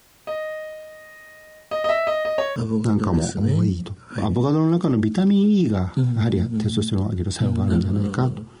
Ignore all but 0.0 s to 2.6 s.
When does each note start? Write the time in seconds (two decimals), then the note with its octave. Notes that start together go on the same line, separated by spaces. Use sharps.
0.27 D#5
1.71 D#5
1.84 D#5
1.89 E5
2.07 D#5
2.25 D#5
2.38 C#5